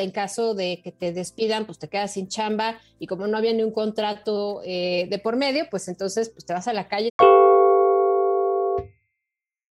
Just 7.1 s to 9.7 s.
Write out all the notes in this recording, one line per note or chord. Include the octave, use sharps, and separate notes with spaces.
G4 A4 B4 F5 C#6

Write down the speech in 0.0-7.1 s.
En caso de que te despidan, pues te quedas sin chamba y como no había ni un contrato eh, de por medio, pues entonces pues te vas a la calle